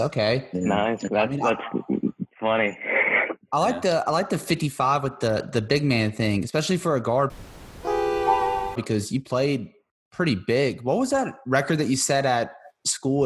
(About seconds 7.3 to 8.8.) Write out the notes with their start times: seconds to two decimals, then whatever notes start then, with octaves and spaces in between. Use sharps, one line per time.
7.85 F4 G4 G#4 B4
8.27 G5 A5 B5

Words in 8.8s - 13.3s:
because you played pretty big. What was that record that you set at school?